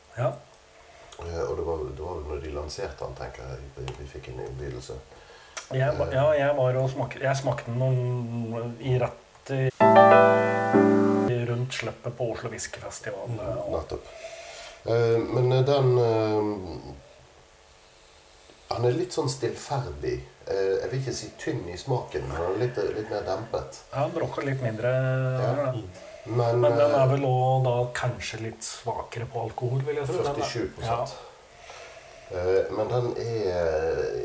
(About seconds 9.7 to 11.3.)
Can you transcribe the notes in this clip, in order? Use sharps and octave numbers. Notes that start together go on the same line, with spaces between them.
A2 G3 E4 E5 A5
D5 G5
B4 E5
A2 G3 D4